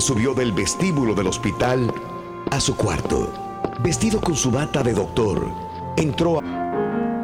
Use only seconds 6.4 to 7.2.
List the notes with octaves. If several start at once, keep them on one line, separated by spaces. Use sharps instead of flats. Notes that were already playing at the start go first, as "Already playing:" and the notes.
Already playing: F2
F4
D#3 G#3
A#3